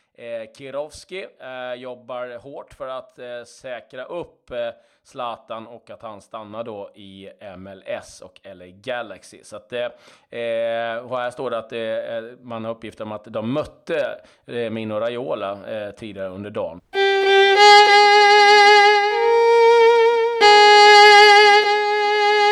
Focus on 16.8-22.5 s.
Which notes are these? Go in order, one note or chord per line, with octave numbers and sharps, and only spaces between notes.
G4
G4
G#4
G#4
A#4
G#4
G#4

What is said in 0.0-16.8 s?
eh, Kirovski, eh, jobbar hårt för att eh, säkra upp eh, Zlatan och att han stannar då i MLS och LA Galaxy. Så att eh, eh här står det att eh, eh, man har uppgifter om att de mötte eh, Mino Raiola eh, tidigare under dagen.